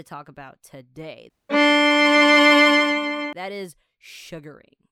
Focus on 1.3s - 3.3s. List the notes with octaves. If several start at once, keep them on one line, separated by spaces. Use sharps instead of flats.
D4 C6